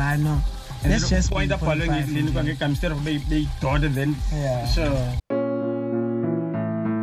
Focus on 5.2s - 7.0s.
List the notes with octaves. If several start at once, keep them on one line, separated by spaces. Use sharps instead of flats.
A#2 C#4
A#2
A#2
E3
A2
A2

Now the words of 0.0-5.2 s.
I know. and Let's just point abhalwe 0.5 ngelini again. kwangegama instead of beyidot and then Yeah. sure